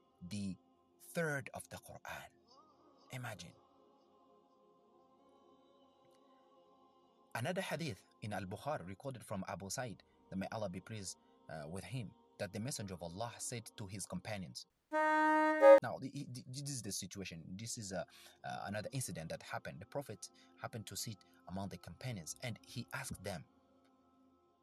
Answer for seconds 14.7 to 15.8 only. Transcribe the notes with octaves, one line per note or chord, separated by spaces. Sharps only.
D#4
D#4 G#4 C#5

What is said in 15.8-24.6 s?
Now, this is the situation. This is a, uh, another incident that happened. The Prophet happened to sit among the companions and he asked them,